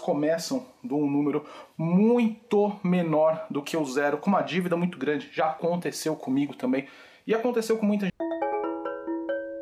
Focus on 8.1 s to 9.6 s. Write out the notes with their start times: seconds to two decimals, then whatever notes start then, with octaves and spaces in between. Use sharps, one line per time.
8.20 E4 E5
8.31 E5
8.42 G#4 C#5 G#5
8.52 G#4 G#5
8.64 E4 B4 B5
8.85 B4 C#5 B5
9.07 E4
9.29 C#5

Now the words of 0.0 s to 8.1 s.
começam de um número muito menor do que o zero, com uma dívida muito grande. Já aconteceu comigo também e aconteceu com muita